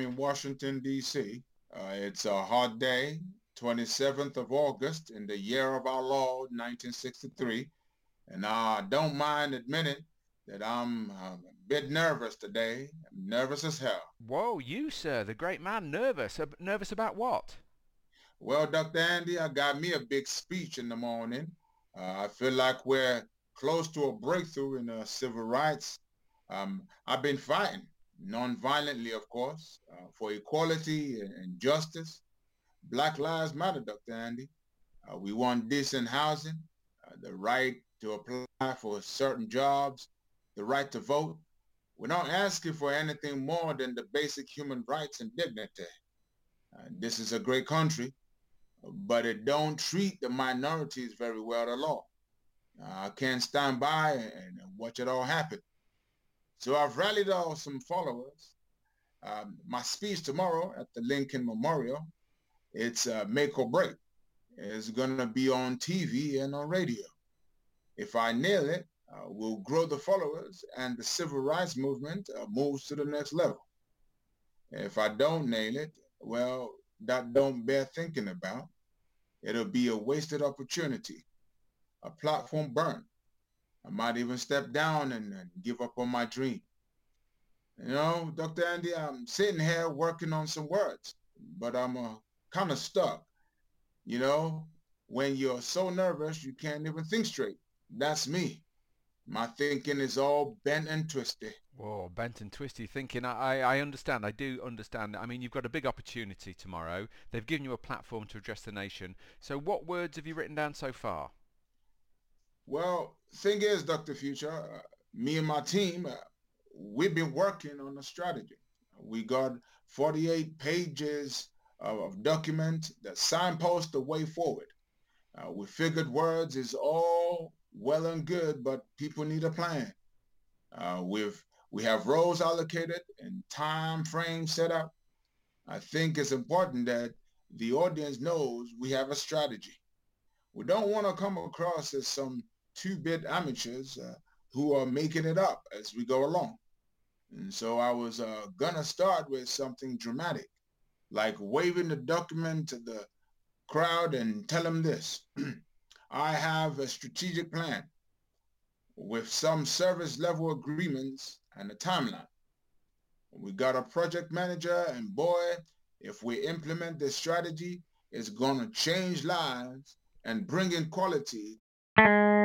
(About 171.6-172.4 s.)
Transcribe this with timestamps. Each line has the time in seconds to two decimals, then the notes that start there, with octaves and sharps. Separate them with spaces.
171.98 A3
172.05 G#3